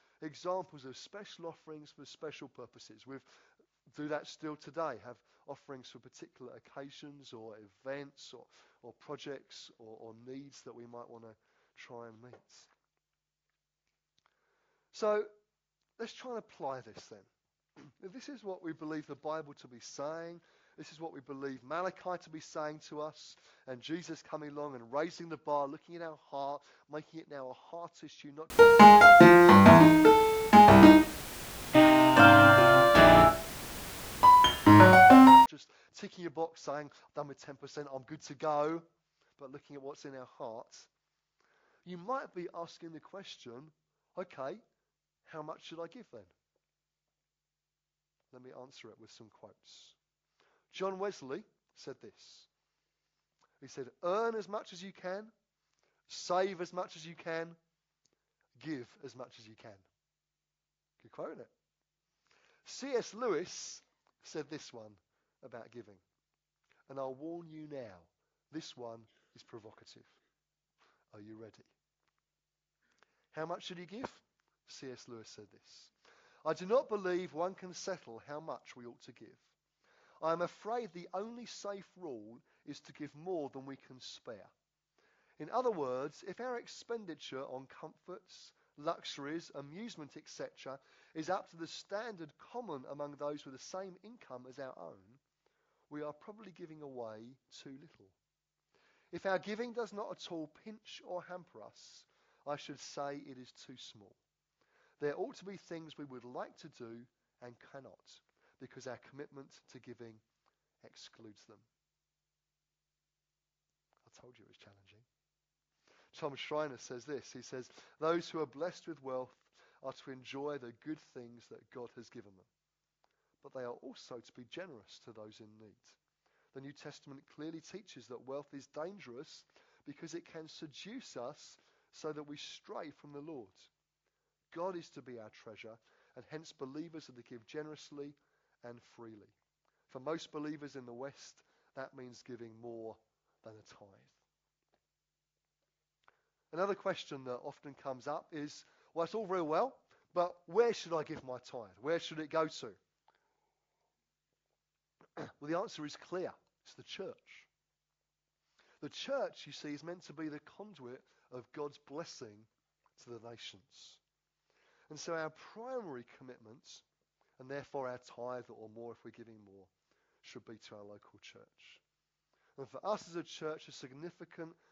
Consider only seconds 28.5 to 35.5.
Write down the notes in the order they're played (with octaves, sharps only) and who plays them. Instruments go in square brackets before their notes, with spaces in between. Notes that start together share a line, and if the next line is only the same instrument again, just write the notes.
[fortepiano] A#4
G#3
F5
F3
G2
E2
D#4
A4
G#3
C2
D#4
[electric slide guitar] C3 [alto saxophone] D#4
[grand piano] G#2 C#4 [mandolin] C5 F5 [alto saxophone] D5
[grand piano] F4
[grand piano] A#1 D#4 F#6 [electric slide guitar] F2 D3 C4 [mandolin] E4 G#4
[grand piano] B5
G7
G#2
F#3
F#5
C4
A#5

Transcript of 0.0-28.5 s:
examples of special offerings for special purposes. We do that still today, have offerings for particular occasions or events or, or projects or, or needs that we might want to try and meet. So let's try and apply this then. if this is what we believe the Bible to be saying, this is what we believe Malachi to be saying to us, and Jesus coming along and raising the bar, looking at our heart, making it now a heart issue, not